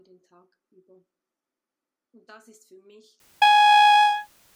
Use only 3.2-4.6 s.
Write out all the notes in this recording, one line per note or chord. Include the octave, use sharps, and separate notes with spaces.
G#5